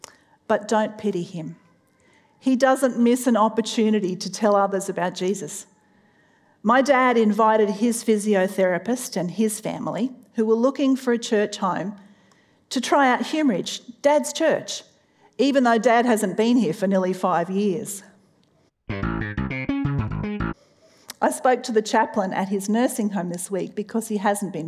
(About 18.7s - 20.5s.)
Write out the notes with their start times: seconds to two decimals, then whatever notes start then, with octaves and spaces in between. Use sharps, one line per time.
18.89 G2
19.03 A1
19.20 G#2
19.37 C2
19.50 C3
19.69 C#4
19.84 C#3
19.98 G#2
20.11 G#1
20.23 G#3
20.40 A1